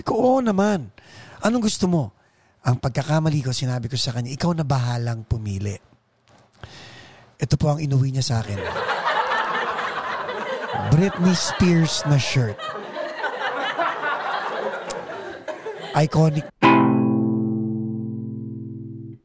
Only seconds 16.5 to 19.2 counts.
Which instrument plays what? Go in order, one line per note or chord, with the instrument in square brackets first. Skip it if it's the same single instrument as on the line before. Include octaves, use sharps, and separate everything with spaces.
[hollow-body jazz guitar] A2 C3 E4 G#5 B5 C6